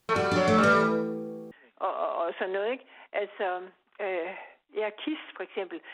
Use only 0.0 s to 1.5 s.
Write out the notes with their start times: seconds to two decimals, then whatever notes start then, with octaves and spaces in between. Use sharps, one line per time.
0.09 A3
0.15 G3 F#4
0.31 F#3 D4
0.48 A3
0.58 G3
0.63 E3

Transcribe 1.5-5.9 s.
Og, og, og sådan noget, ikke? Altså, øh, ja, Kis for eksempel.